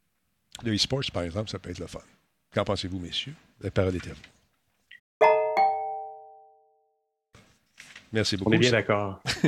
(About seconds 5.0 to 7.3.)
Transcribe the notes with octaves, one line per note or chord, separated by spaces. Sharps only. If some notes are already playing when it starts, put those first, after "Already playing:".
A4 D#5 F#5 A5 A#5
G5